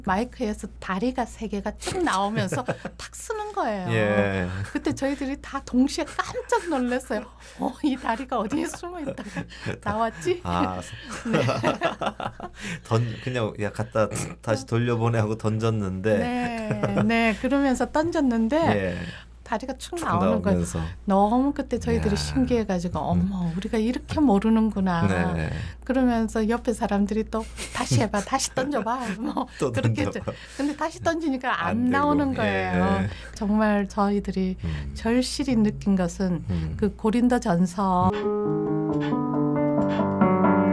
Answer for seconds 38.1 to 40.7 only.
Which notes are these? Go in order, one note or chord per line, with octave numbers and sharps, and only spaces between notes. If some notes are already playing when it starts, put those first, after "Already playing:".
Already playing: G#3
G#3
D#3
D#3
D3
B3
D3
D4
G2
G2
F#3
G2